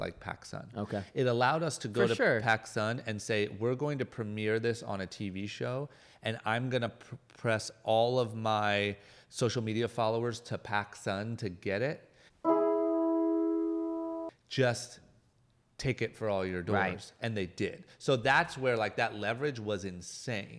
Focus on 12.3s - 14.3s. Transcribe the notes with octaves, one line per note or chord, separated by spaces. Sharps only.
E4 G#4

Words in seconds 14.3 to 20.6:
Just take it for all your doors. Right. And they did. So that's where like that leverage was insane.